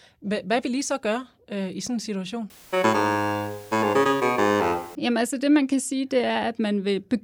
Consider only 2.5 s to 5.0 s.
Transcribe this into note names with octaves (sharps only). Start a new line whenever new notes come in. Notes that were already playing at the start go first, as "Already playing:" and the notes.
F#3
A2
G#2
A2
G#2
C#3
C#3
B2
G#2
F2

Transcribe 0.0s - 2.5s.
hvad, hvad vil I så gøre øh, i sådan en situation?